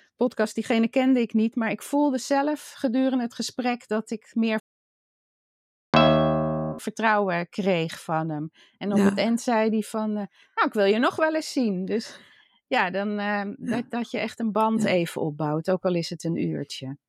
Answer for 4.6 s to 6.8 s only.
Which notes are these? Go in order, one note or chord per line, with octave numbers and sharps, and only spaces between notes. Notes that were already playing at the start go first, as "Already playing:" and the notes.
D#2 E5